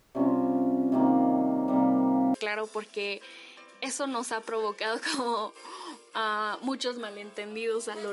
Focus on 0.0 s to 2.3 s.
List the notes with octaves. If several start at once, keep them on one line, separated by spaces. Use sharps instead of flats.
C3 G3 C#4 F4
C3 D#3 A#3
C3 G3 A#3